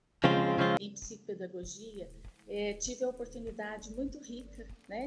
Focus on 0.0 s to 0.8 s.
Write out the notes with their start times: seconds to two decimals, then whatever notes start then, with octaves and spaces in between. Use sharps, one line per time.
0.24 C#3 F3 G#3 C4 F4
0.58 C#3 F3 G#3 C4 F4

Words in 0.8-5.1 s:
em psicopedagogia, é, tive a oportunidade muito rica né,